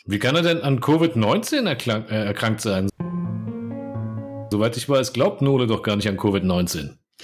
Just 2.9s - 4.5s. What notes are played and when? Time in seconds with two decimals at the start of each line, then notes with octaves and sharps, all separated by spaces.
3.00 F3
3.24 A2
3.47 A#3
3.71 C#4
3.94 A2
4.17 C#4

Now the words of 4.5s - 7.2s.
Soweit ich weiß, glaubt Nole doch gar nicht an Covid-19.